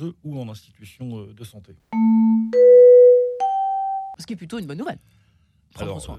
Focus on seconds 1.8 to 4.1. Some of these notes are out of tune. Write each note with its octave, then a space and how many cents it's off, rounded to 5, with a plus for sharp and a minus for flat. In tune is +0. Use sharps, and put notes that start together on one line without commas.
A3 +25
B4 +0
G5 -15